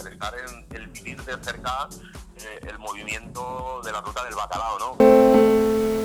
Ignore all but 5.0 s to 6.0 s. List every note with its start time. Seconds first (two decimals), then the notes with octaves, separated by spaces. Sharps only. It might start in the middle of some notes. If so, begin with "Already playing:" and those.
Already playing: A3 C4
5.34 A3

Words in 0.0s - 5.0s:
el estar en el vivir de cerca eh, el movimiento de la ruta del bacalao, ¿no?